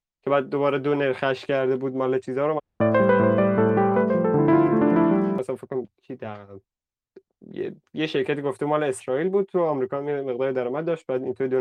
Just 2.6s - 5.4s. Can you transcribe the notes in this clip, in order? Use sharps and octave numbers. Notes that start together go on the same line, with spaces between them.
A2 D5
C5
G3
B4
A2 C5
G3 D5
A2 A4
G3 G4
A3 B4
C5
F3
A4
D3 E4
E4
D3 F4
E4
A3
D4
F3 E4
G3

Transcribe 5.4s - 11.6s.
مثلا فکر کنم کی در یه, یه شرکتی گفته مال اسرائیل بود تو آمریکا مقدار درآمد داشت بعد اینطور دو